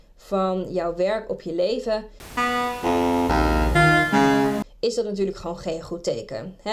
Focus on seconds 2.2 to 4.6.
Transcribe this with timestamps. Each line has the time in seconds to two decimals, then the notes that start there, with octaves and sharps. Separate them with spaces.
2.37 B3
2.83 F2
3.29 A#1 D#2
3.75 D#3 F4
4.12 C#3 G#3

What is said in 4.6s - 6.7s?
is dat natuurlijk gewoon geen goed teken.